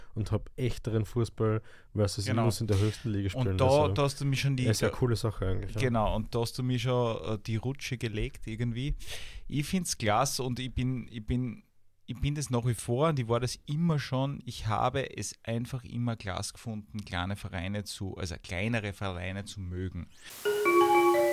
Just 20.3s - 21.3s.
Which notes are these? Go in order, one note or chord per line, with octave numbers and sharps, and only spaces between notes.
G#4
F4
G#5
F4
D5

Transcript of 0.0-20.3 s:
und habe echteren Fußball versus Genau. ich muss in der höchsten Liga spielen. Und da, also, da hast du mich schon die. das ist ja eine coole Sache eigentlich. ja. Genau, und da hast du mir schon äh, die Rutsche gelegt irgendwie. Ich finde es klasse und ich bin, ich bin, ich bin das nach wie vor und ich war das immer schon. Ich habe es einfach immer klasse gefunden, kleine Vereine zu, also kleinere Vereine zu mögen.